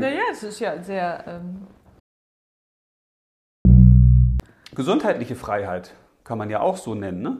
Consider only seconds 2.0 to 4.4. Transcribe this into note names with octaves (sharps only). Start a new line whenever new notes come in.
B1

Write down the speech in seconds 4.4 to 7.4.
Gesundheitliche Freiheit kann man ja auch so nennen, ne?